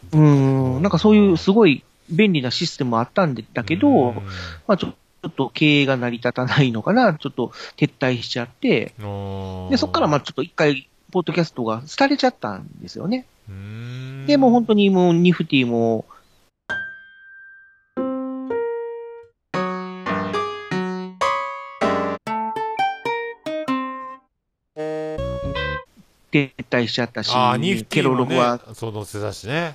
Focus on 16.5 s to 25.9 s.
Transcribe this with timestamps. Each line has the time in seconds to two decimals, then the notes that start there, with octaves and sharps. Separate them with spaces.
16.70 G6
17.97 C4
18.50 A#4
19.54 F#3 C#5 D#6
20.06 A#1 G2
20.33 G#4 D6
20.71 F#3
21.21 C#5 B5 C6 D6 D#6
21.81 F#2 G#3 D4 G4 E5
22.27 A3
22.56 A4
22.79 G5
23.05 A#4
23.46 D#4
23.68 C4
24.78 D#3
25.18 B1 C#5
25.42 A1 F2 C#3
25.55 D2 B4 C5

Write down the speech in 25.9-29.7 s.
撤退しちゃったし、ああ、ニフテケィもねロログは、、そう載せたしね。